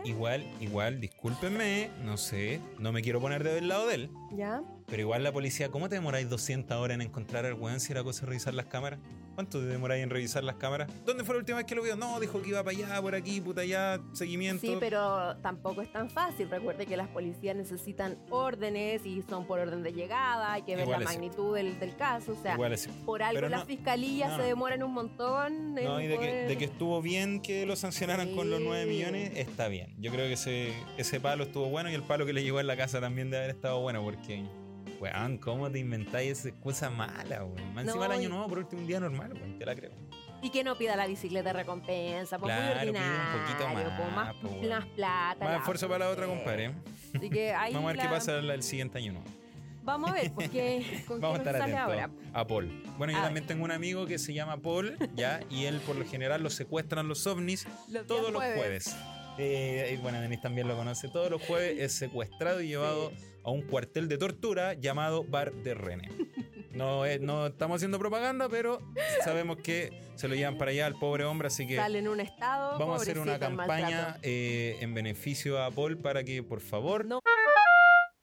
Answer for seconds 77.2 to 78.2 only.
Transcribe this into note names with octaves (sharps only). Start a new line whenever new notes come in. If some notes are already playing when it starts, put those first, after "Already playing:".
A#4
A4
D5
G#5
F5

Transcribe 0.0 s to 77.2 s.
igual, igual, discúlpenme, no sé, no me quiero poner del lado de él, ¿Ya? pero igual la policía, ¿cómo te demoráis 200 horas en encontrar al weón si la cosa revisar las cámaras? ¿Cuánto te demoráis en revisar las cámaras? ¿Dónde fue la última vez que lo vio? No, dijo que iba para allá, por aquí, puta allá, seguimiento. Sí, pero tampoco es tan fácil. Recuerde que las policías necesitan órdenes y son por orden de llegada, hay que ver Igual la magnitud del, del caso. O sea, por algo pero las no- fiscalías no, se demoran un montón. No, y de que, poder- de que estuvo bien que lo sancionaran con los 9 Sí. millones, está bien. Yo creo que ese, ese palo estuvo bueno y el palo que le llegó en la casa también debe haber estado bueno porque, weón, ¿cómo te inventáis esa cosa mala, weón? Más No, encima el año y- nuevo por último un día normal, weón, te la creo. Y que no pida la bicicleta de recompensa, pues Claro, muy pide un ordinario, poquito más, pues, más, po, weón. más plata. Más esfuerzo para la otra, compadre. Así que ahí Vamos a ver qué la- pasa el, siguiente año nuevo. Vamos a ver, porque con Vamos a qué estar sale atentos ahora. a Paul. Bueno, yo A también tengo un amigo que se llama Paul, ¿ya? Y él por lo general lo secuestran los ovnis Los todos los jueves. jueves. Eh, y bueno, Denis también lo conoce. Todos los jueves es secuestrado y llevado a un cuartel de tortura llamado Bar de René. No, es- no estamos haciendo propaganda, pero sabemos que se lo llevan para allá al pobre hombre, así que Sale en un estado. vamos a hacer una campaña eh, en beneficio a Paul para que por favor No